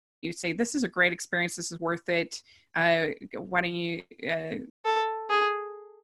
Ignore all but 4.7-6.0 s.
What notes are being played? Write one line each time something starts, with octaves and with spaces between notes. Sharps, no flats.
A4
G#4